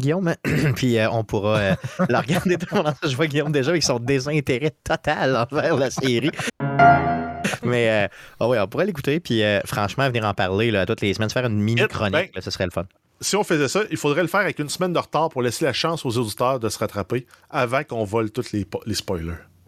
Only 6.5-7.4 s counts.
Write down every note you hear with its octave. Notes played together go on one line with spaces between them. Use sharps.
C#3
E2 F5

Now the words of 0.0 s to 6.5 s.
Guillaume? Puis euh, on pourra euh, la regarder tout le monde. Je vois Guillaume déjà avec son désintérêt total envers la série.